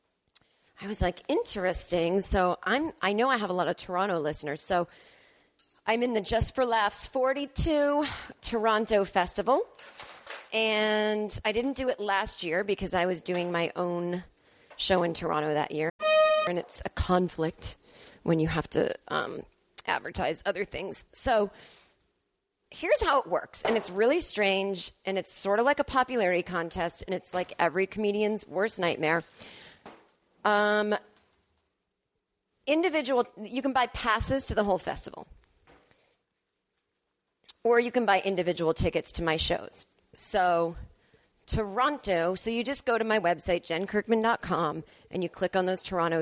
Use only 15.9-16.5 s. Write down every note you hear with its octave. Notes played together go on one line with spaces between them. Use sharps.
D#5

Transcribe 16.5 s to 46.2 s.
And it's a conflict when you have to um, advertise other things. So here's how it works. And it's really strange. And it's sort of like a popularity contest. And it's like every comedian's worst nightmare. Um, individual, you can buy passes to the whole festival, or you can buy individual tickets to my shows. So, Toronto, so you just go to my website, jenkirkman.com, and you click on those Toronto